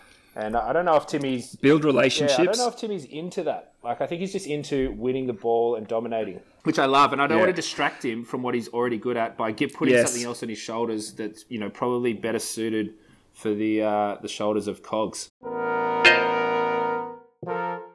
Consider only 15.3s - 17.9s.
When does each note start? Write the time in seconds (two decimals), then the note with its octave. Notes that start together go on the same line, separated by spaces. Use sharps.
15.44 A1 B3 A#4
16.05 F4 C5 D#5
17.47 F3 A4 A#4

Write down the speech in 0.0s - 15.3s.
and I I don't know if Timmy's Build yeah, I don't know if Timmy's into that. Like, I think he's just into winning the ball and dominating, which I love. And I don't Yeah. want to distract him from what he's already good at by get, putting Yes. something else on his shoulders that's you know probably better suited for the uh, the shoulders of Cogs.